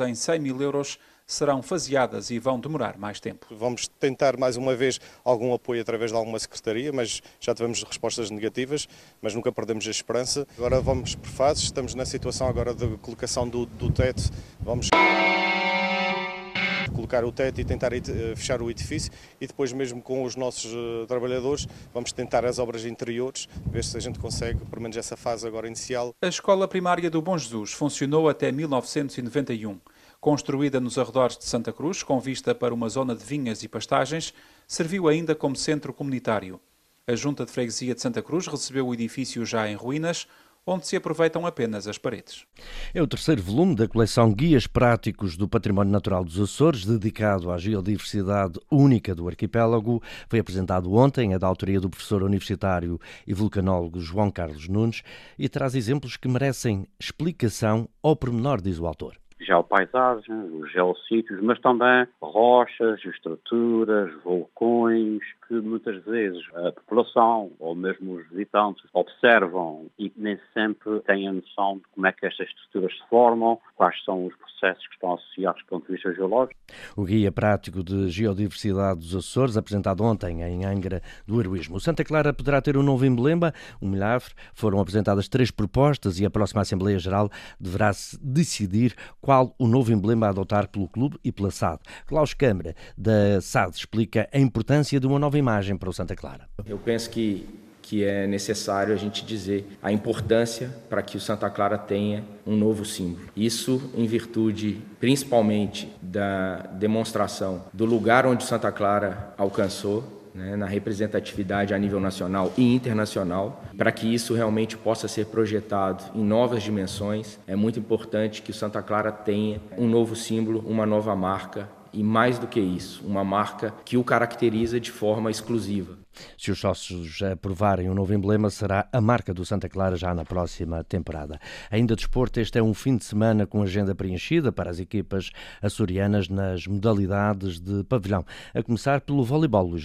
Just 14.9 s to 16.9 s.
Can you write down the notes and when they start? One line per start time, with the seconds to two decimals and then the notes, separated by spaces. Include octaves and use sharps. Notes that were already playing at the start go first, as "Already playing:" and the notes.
14.93 F#3 G3 E4
16.56 F#3 G3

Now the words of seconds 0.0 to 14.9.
em 100 mil euros serão faseadas e vão demorar mais tempo. Vamos tentar mais uma vez algum apoio através de alguma secretaria, mas já tivemos respostas negativas, mas nunca perdemos a esperança. Agora vamos por fases, estamos na situação agora de colocação do, do teto, vamos